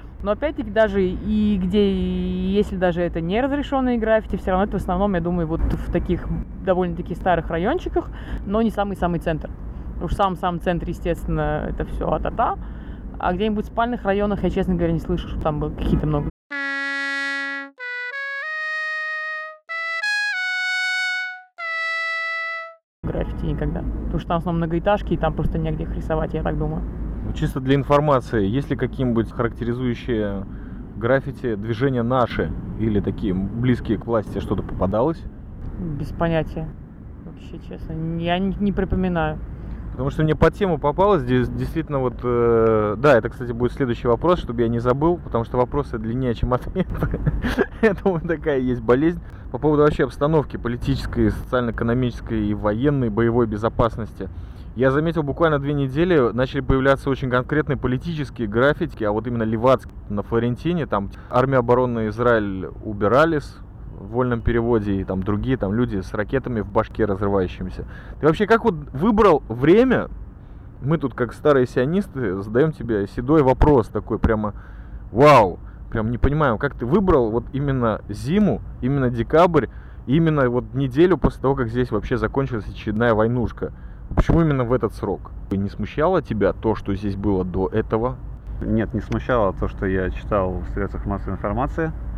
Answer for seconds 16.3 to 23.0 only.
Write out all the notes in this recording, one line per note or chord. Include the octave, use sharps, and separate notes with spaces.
C#4
B4
C#5
D#5
E5
G#5
F#5
E5